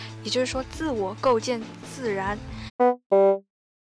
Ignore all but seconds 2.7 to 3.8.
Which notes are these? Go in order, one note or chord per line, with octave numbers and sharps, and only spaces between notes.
B3
G3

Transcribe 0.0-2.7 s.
也就是说自我构建自然。